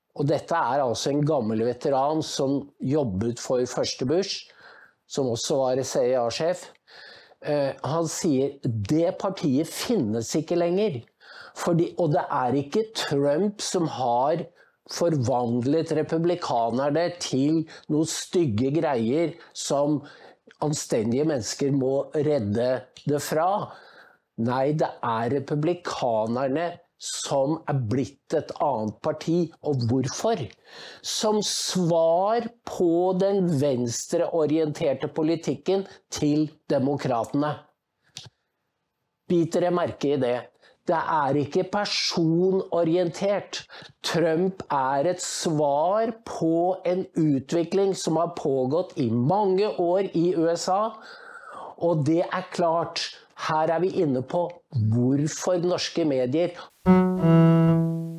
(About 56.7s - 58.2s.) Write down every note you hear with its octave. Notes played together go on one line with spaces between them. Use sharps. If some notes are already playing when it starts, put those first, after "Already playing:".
F#3
E3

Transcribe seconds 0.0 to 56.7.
og dette er altså en gammel veteran som jobbet for første Bush, som også var CIA-sjef, eh, han sier det partiet finnes ikke lenger. Fordi, og det er ikke Trump som har forvandlet republikanerne til noen stygge greier som anstendige mennesker må redde det fra. Nei, det er republikanerne som er blitt et annet parti. Og hvorfor? Som svar på den venstreorienterte politikken til demokratene. Biter jeg merke i det? Det er ikke personorientert. Trump er et svar på en utvikling som har pågått i mange år i USA. Og det er klart, her er vi inne på hvorfor norske medier